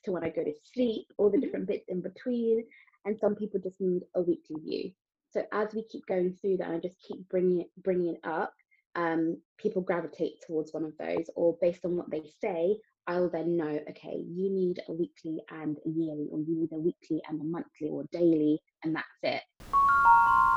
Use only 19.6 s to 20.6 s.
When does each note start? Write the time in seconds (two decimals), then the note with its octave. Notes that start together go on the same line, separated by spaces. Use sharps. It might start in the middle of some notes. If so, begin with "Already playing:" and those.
19.73 C#6
19.89 F6
20.05 A#5
20.27 C6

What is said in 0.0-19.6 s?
to when I go to sleep, all the mm-hmm. different bits in between. And some people just need a weekly view. So as we keep going through that, I just keep bringing it, bringing it up. Um, people gravitate towards one of those, or based on what they say, I'll then know, okay, you need a weekly and a yearly, or you need a weekly and a monthly or daily, and that's it.